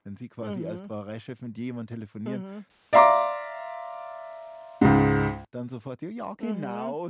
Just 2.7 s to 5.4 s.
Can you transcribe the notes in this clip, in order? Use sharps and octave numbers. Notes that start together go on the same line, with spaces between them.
D5 E5 F5 A#5 C6 D6
C#2 G#2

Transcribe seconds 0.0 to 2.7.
Wenn Sie quasi mhm. als Brauereichef mit jemandem telefonieren, mhm.